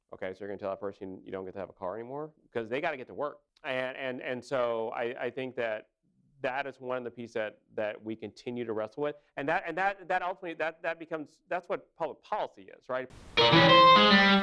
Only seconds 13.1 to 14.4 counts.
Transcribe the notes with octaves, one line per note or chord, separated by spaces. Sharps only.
A#4 D5
E3 C#4
C5
G#3
G3